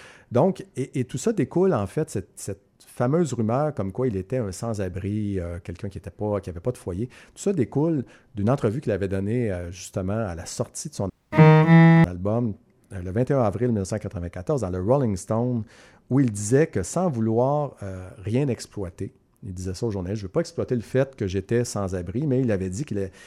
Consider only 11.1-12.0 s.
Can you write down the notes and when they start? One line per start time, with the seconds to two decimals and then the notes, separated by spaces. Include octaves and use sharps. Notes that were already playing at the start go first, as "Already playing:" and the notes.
11.34 D#3
11.66 E3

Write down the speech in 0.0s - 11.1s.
Donc, et, et tout ça découle, en fait, cette, cette fameuse rumeur comme quoi il était un sans-abri, euh, quelqu'un qui n'avait pas, qui avait pas de foyer. Tout ça découle d'une entrevue qu'il avait donnée, euh, justement, à la sortie de son